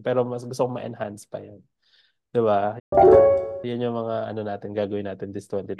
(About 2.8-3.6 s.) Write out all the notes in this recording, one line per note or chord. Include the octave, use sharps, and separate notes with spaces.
D5
F5
F#4
A4
C#5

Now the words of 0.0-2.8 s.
Pero mas gusto kong ma-enhance pa yan. Diba?